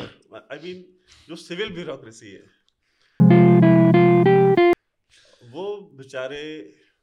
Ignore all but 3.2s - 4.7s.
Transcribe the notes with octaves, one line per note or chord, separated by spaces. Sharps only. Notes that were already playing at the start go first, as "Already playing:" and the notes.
Already playing: C3 F3 G#3
F4
E4
F4
G4
F4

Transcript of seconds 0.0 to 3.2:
आई मीन जो सिविल ब्यूरोक्रेसी है